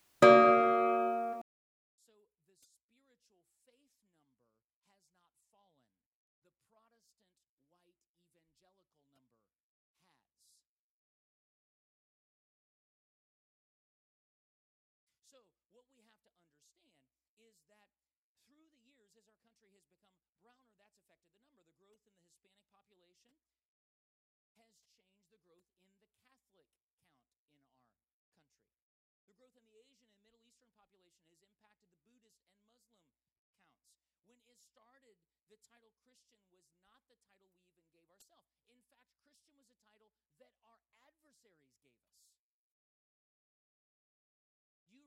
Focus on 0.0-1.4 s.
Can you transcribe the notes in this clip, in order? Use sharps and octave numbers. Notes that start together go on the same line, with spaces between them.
A#3 F#4 D5 D#6